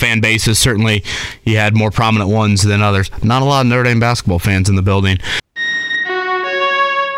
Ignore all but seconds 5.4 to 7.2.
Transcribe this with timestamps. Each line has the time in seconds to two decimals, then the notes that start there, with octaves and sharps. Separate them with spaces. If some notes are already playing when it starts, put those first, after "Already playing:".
5.58 A#6
6.06 F#4
6.46 C#5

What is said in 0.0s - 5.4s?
fan bases. Certainly, you had more prominent ones than others. Not a lot of Notre Dame basketball fans in the building